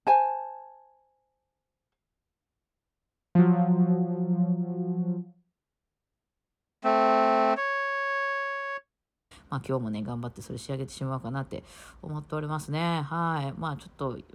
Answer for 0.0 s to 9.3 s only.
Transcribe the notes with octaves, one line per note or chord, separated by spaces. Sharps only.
C5 G#5 A5
F3 F#3
A3 C4
C#5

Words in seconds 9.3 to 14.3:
まあ今日もね、頑張ってそれ仕上げてしまおうかなって思っておりますね。はい。まあちょっと、